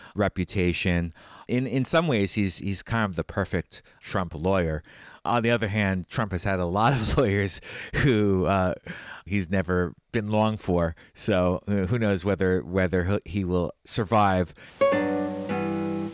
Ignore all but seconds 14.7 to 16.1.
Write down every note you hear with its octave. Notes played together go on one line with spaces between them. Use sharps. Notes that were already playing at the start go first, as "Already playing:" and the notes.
C#5
G2 F#3 B3 D4 D5
G2 E3 G3 B3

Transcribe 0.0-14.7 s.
reputation. In in some ways, he's he's kind of the perfect Trump lawyer. On the other hand, Trump has had a lot of lawyers who uh, he's never been long for. So uh, who knows whether whether he will survive